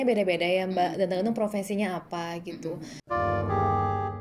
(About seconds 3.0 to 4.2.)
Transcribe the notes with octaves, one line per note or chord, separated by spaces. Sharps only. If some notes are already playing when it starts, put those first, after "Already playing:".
G1 D#2 F4 D5
G4 G#4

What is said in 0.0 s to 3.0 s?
beda-beda ya mbak. Dan tergantung profesinya apa gitu.